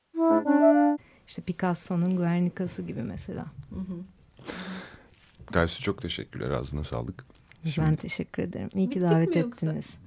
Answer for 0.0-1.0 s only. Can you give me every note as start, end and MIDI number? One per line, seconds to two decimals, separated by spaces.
0.15 0.38 64
0.30 0.39 44
0.30 0.39 57
0.30 0.39 62
0.46 0.60 61
0.46 0.93 62
0.61 0.73 76
0.73 0.88 77